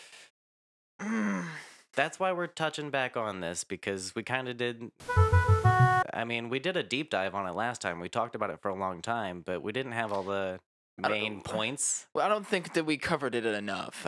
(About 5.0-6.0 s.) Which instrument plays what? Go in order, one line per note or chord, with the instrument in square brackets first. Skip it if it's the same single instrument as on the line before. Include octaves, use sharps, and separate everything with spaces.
[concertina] B4
[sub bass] F#2 [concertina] A4
[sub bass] F#2 [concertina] B4
[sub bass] G2 [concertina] A4
[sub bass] A2 [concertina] F#4
[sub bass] B2